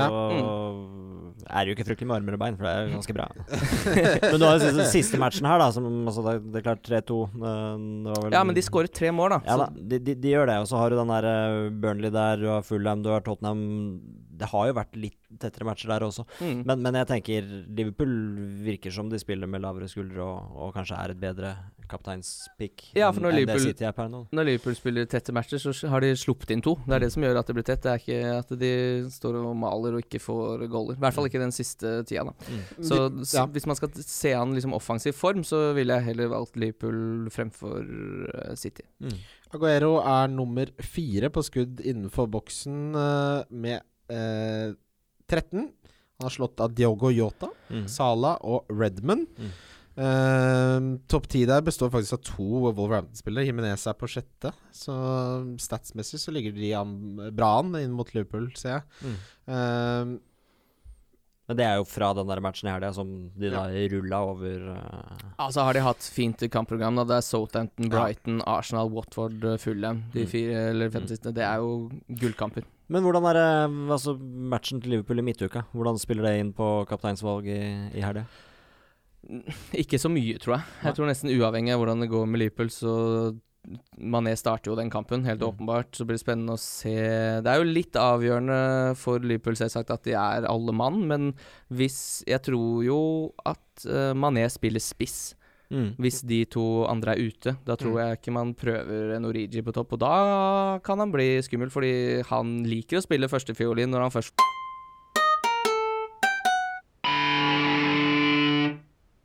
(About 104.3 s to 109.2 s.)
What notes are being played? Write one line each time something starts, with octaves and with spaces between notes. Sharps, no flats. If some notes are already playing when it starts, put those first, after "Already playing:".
C6
D#5
A#4
A4
G5
F#5
D3 B5